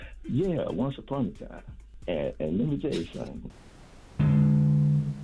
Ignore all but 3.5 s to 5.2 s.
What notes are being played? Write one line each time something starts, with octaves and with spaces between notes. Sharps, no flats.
D3 G#3